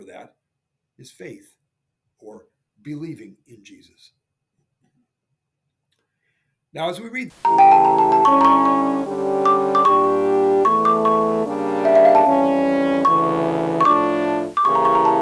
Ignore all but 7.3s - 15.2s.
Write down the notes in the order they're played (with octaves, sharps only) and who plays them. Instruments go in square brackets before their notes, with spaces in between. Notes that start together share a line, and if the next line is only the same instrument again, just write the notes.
[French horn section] C#3 E3 A3 E4 G4 [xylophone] A#5
[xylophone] G5
A5
A#5
A5
A5
[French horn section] D3 G3 C#4 E4 [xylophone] C#6
[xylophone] A#5
C#6
C#6
[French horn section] D3 G3 C#4 G4
[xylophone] D6
D6
[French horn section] A#2 G3 D4 G4 [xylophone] C#6
[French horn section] E2 E3 A3 [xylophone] C#6
[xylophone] D6
C#6
[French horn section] C#3 G3 A#3 D4 G4
[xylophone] E5
E5
F5
A5
[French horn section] F2 E3 G3 C#4
[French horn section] D2 C#3 E3 [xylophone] C#6
[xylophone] C#6
[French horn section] A2 F3 A3 D4 F4 [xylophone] D6
[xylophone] D6
[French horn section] C#3 E3 A#3 E4 G4 [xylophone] C#6
[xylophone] A#5
C#6
A#5
A5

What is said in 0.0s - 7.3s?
that is faith or believing in Jesus. Now, as we read